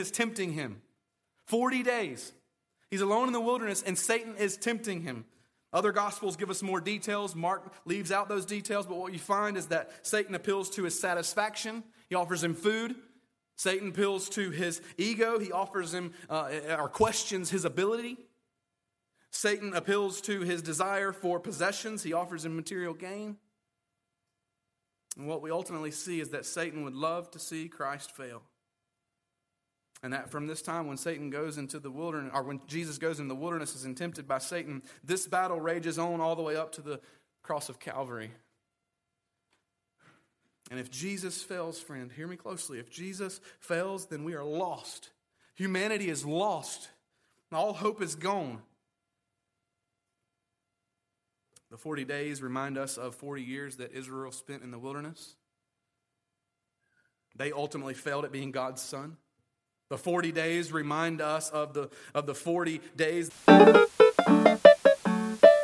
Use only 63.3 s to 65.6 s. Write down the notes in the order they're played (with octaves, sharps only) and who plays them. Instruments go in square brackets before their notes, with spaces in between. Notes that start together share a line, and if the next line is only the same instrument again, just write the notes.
[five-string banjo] F#3 A3 D4 G4 A4
G#4
A4
G#4 A#4
A4 B4
F5
F#3 A3 D4
D#5 F5
D5 E5
C#5 D#5
F#3 A3
D5 E5